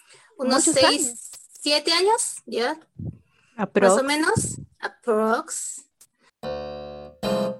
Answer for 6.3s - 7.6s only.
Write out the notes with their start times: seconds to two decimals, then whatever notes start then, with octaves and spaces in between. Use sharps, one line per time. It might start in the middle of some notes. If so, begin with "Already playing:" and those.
6.43 D2
7.23 C2 E3 F3 G#3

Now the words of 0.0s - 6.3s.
unos seis, siete años, ya. Más o menos, aprox.